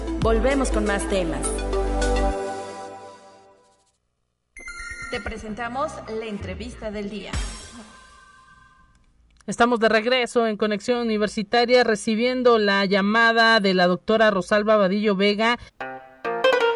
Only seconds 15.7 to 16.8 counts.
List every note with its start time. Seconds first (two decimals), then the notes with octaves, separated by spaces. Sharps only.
15.80 C3
16.25 F3 A#3
16.44 C5
16.53 B4
16.60 A#4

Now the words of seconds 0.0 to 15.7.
Volvemos con más temas. Te presentamos la entrevista del día. Estamos de regreso en Conexión Universitaria recibiendo la llamada de la doctora Rosalba Vadillo Vega,